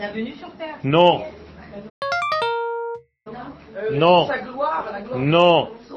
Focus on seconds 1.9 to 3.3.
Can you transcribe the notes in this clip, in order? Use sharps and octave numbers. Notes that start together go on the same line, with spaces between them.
C#5
F5
D6
D#5
A#4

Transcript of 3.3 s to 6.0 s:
Non. Non.